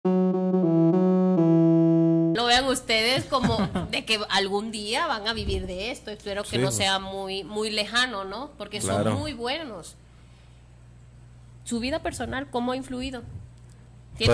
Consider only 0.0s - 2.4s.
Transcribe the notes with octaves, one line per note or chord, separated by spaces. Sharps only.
F#3
F#3
F#3
E3
F#3
E3